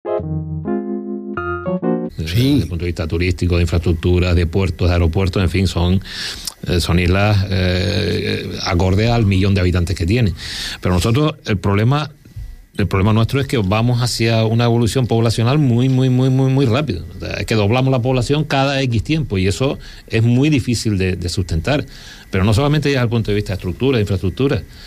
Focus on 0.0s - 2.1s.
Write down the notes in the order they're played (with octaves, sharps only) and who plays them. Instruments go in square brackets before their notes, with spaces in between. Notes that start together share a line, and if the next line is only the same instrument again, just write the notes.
[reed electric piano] F4 G#4 C5 D#5 E5
F2 D#3
G#3 C4 F4
F2 F4 D#6 F6
F3 F#3 C#5
F3 A#3 D4 F#4 C5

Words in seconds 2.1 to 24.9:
Eh, desde el punto de vista turístico, de infraestructura, de puertos, de aeropuertos, en fin, son, eh, son islas eh, acorde al millón de habitantes que tienen. Pero nosotros, el problema el problema nuestro es que vamos hacia una evolución poblacional muy, muy, muy, muy, muy rápido. es que doblamos la población cada X tiempo y eso es muy difícil de, sustentar. Pero no solamente desde el punto de vista de estructura, de infraestructura,